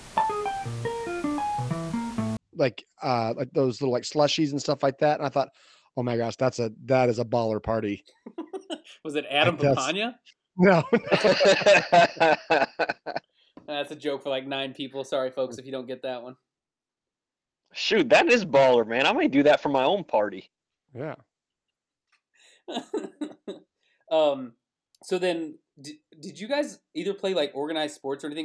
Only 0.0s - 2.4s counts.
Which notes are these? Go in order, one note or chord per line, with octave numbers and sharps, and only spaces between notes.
A5
G#4
G5
A#2
A#4
F4
D4
G#5
B2
E3
A#3
A2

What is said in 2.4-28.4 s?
like uh like those little like slushies and stuff like that, and I thought, oh my gosh, that's a that is a baller party. was it Adam Papania? No. That's a joke for like nine people. Sorry, folks, if you don't get that one. Shoot, that is baller, man. I might do that for my own party. Yeah. um. So then, did, did you guys either play like organized sports or anything?